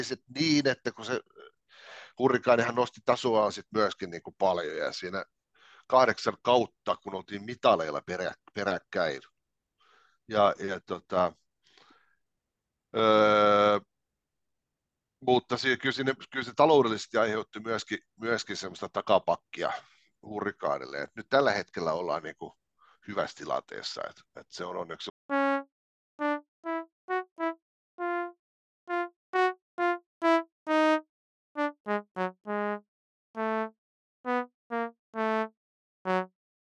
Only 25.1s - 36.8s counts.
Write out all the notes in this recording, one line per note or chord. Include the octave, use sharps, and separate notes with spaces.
C#4
D4
E4
F#4
E4
F4
F4
F#4
F4
E4
D#4
D4
G#3
F#3
G#3
A3
B3
A#3
A3
F#3